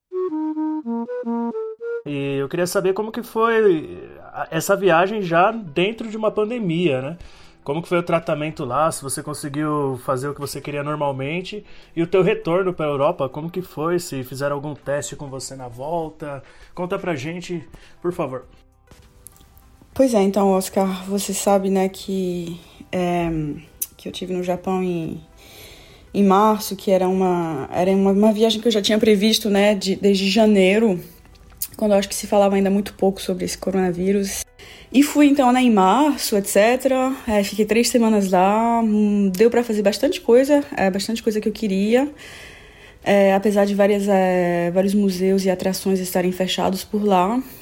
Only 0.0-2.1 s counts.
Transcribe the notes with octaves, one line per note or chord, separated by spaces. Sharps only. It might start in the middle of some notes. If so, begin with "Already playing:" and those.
F#4
D#4
D#4
A#3
B4
A#3
A4
A#4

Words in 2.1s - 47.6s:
E eu queria saber como que foi essa viagem já dentro de uma pandemia, né? Como que foi o tratamento lá, se você conseguiu fazer o que você queria normalmente, e o teu retorno para a Europa, como que foi, se fizeram algum teste com você na volta? Conta pra gente, por favor. Pois é, então, Oscar, você sabe, né, que é, que eu tive no Japão em, em março, que era uma, era uma, uma viagem que eu já tinha previsto, né, de, desde janeiro, quando eu acho que se falava ainda muito pouco sobre esse coronavírus. E fui então né, em março, etc. É, fiquei três semanas lá, hum, deu para fazer bastante coisa, é, bastante coisa que eu queria. É, apesar de várias, é, vários museus e atrações estarem fechados por lá.